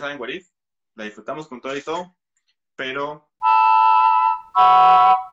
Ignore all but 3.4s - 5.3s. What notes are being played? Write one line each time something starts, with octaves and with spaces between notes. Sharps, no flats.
A5 B5 E6
F#5 B5 C#6 E6